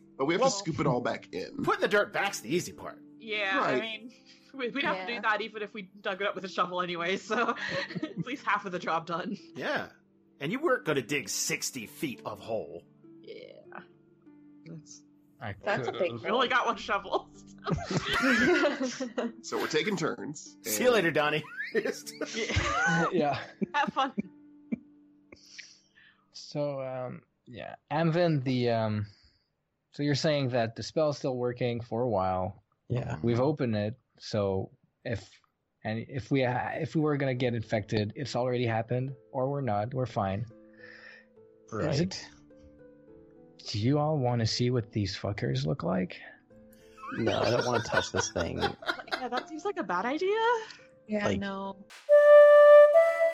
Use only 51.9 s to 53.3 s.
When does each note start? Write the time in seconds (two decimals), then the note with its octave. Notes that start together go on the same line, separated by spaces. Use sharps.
52.09 D5
52.94 E5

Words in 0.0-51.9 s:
but we have Well- to scoop it all back in. putting the dirt back's the easy part. Yeah, Right. I mean, we- we'd have to do that even if we dug it up with a shovel anyway. So at least half of the job done. Yeah, and you weren't going to dig sixty feet of hole. Yeah, that's I That's a big we only got one shovel. So we're taking turns. See you later, Donnie. yeah. yeah. Have fun. So um, yeah, Amvin, the um, so you're saying that the spell's still working for a while. Yeah. We've opened it, so if and if we if we were gonna get infected, it's already happened, or we're not, we're fine. Right. it- Do you all want to see what these fuckers look like? No, I don't want to touch this thing. Yeah, that seems like a bad idea. yeah, Like- no.